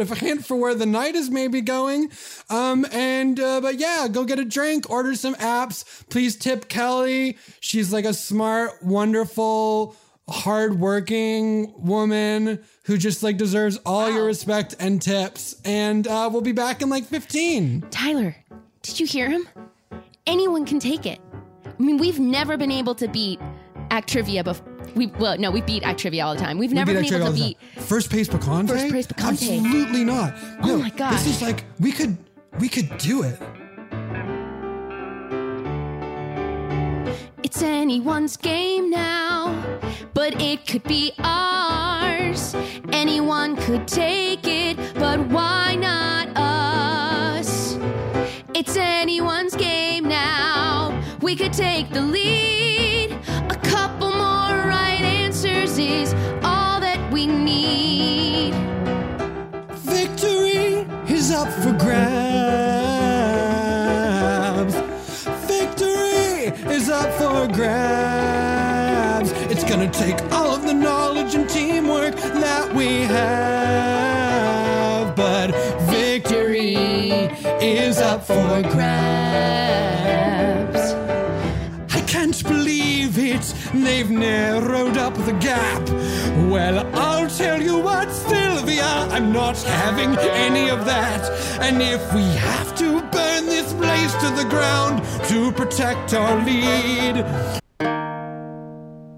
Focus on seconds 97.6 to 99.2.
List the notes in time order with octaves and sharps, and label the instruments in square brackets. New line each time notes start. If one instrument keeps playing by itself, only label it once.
[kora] D#3 A#3